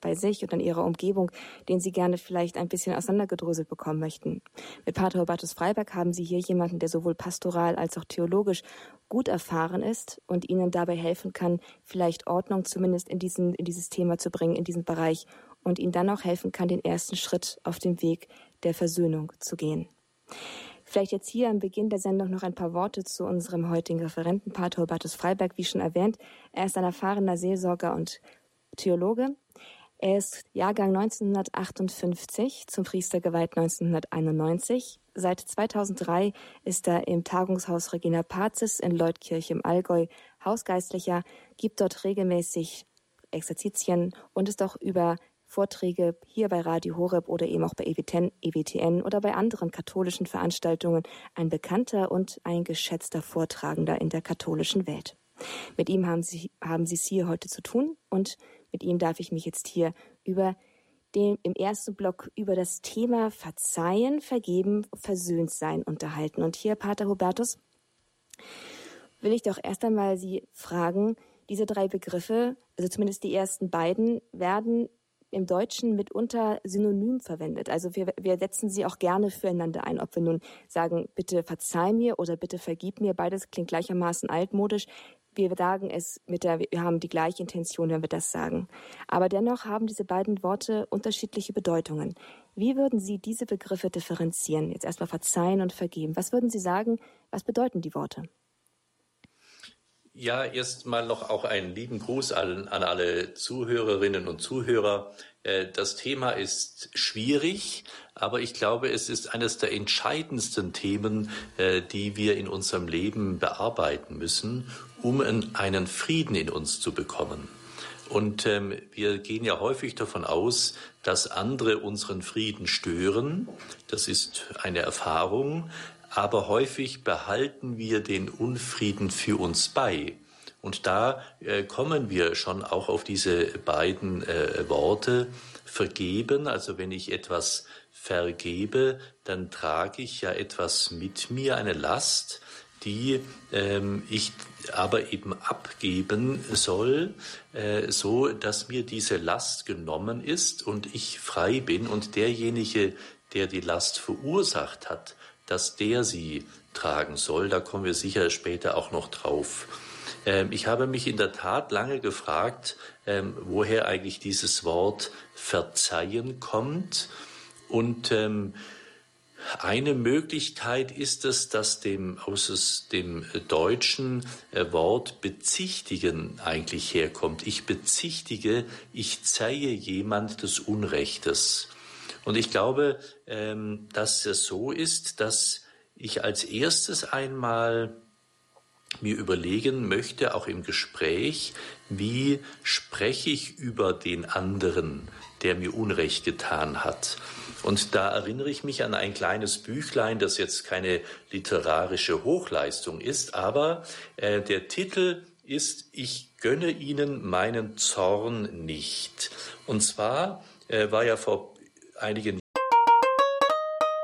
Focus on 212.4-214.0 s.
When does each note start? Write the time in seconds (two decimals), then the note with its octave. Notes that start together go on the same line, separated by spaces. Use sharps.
212.56 C5
212.72 A#4
212.87 A#4
213.03 C5
213.19 C#5
213.41 C#5
213.50 D#5
213.81 D#5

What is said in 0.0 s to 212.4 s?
bei sich und in Ihrer Umgebung, den Sie gerne vielleicht ein bisschen auseinandergedröselt bekommen möchten. Mit Pater Hubertus Freiberg haben Sie hier jemanden, der sowohl pastoral als auch theologisch gut erfahren ist und Ihnen dabei helfen kann, vielleicht Ordnung zumindest in, diesen, in dieses Thema zu bringen, in diesen Bereich und Ihnen dann auch helfen kann, den ersten Schritt auf dem Weg der Versöhnung zu gehen. Vielleicht jetzt hier am Beginn der Sendung noch ein paar Worte zu unserem heutigen Referenten, Pater Hubertus Freiberg, wie schon erwähnt. Er ist ein erfahrener Seelsorger und Theologe. Er ist Jahrgang 1958, zum Priester geweiht 1991. Seit 2003 ist er im Tagungshaus Regina Pazis in Leutkirch im Allgäu Hausgeistlicher, gibt dort regelmäßig Exerzitien und ist auch über Vorträge hier bei Radio Horeb oder eben auch bei EWTN, EWTN oder bei anderen katholischen Veranstaltungen ein bekannter und ein geschätzter Vortragender in der katholischen Welt. Mit ihm haben Sie, haben Sie es hier heute zu tun und mit ihm darf ich mich jetzt hier über den, im ersten Block über das Thema Verzeihen, Vergeben, Versöhnt sein unterhalten. Und hier, Pater Hubertus, will ich doch erst einmal Sie fragen, diese drei Begriffe, also zumindest die ersten beiden, werden im Deutschen mitunter synonym verwendet. Also wir, wir setzen sie auch gerne füreinander ein, ob wir nun sagen, bitte verzeih mir oder bitte vergib mir. Beides klingt gleichermaßen altmodisch. Wir sagen es mit der, wir haben die gleiche Intention, wenn wir das sagen. Aber dennoch haben diese beiden Worte unterschiedliche Bedeutungen. Wie würden Sie diese Begriffe differenzieren? Jetzt erstmal verzeihen und vergeben. Was würden Sie sagen? Was bedeuten die Worte? Ja, erstmal noch auch einen lieben Gruß an, an alle Zuhörerinnen und Zuhörer. Äh, das Thema ist schwierig, aber ich glaube, es ist eines der entscheidendsten Themen, äh, die wir in unserem Leben bearbeiten müssen, um einen Frieden in uns zu bekommen. Und ähm, wir gehen ja häufig davon aus, dass andere unseren Frieden stören. Das ist eine Erfahrung aber häufig behalten wir den Unfrieden für uns bei. Und da äh, kommen wir schon auch auf diese beiden äh, Worte vergeben. Also wenn ich etwas vergebe, dann trage ich ja etwas mit mir, eine Last, die ähm, ich aber eben abgeben soll, äh, so dass mir diese Last genommen ist und ich frei bin und derjenige, der die Last verursacht hat, dass der sie tragen soll. Da kommen wir sicher später auch noch drauf. Ähm, ich habe mich in der Tat lange gefragt, ähm, woher eigentlich dieses Wort verzeihen kommt. Und ähm, eine Möglichkeit ist es, dass dem aus dem deutschen äh, Wort bezichtigen eigentlich herkommt. Ich bezichtige, ich zeige jemand des Unrechtes. Und ich glaube, ähm, dass es so ist, dass ich als erstes einmal mir überlegen möchte, auch im Gespräch, wie spreche ich über den anderen, der mir Unrecht getan hat. Und da erinnere ich mich an ein kleines Büchlein, das jetzt keine literarische Hochleistung ist, aber äh, der Titel ist Ich gönne Ihnen meinen Zorn nicht. Und zwar äh, war ja vor einigen